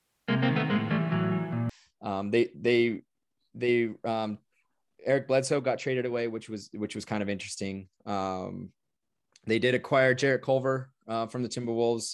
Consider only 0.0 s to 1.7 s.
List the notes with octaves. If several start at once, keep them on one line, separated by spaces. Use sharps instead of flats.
C3 G#3 A#3
A#3 C4
D#3
A3 B3
A2 G#3 A#3
E3 G3 A3
A2 E3 F#3
E3
A#2